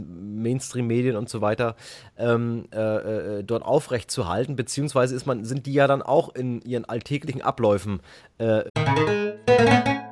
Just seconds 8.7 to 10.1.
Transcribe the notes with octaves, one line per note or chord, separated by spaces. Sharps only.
D#3
C#3
D#3
G#3
B3
A#3
C#4
B3
C#4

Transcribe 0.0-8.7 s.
Mainstream-Medien und so weiter, ähm, äh, äh, dort aufrecht zu halten, beziehungsweise ist man, sind die ja dann auch in ihren alltäglichen Abläufen äh,